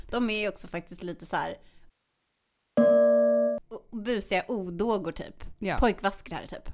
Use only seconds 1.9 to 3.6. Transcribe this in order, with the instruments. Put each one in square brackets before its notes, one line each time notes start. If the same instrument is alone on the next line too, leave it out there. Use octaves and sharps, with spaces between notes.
[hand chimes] A#3 D5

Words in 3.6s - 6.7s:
busiga odågor typ. Ja. Pojkvaskrar typ.